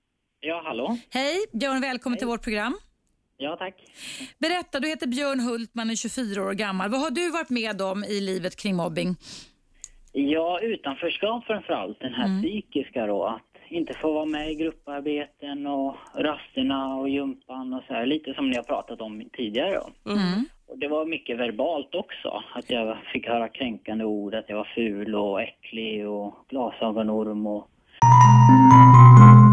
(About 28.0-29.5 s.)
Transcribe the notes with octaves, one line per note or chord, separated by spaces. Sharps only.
B2 A#5
B5
G#3 A#5
C4
B2 B5
B2 C6
G#3 C6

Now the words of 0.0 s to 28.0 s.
Ja, hallå. Hej, Björn välkommen Hej. till vårt program. Ja, tack. Berätta, du heter Björn Hultman, är 24 år gammal. Vad har du varit med om i livet kring mobbing? Ja, utanförskap framförallt, den här mm. psykiska då. Att inte få vara med i grupparbeten och rasterna och gympan och så här. Lite som ni har pratat om tidigare då. Mm. Och det var mycket verbalt också. Att jag fick höra kränkande ord, att jag var ful och äcklig och glasögonorm och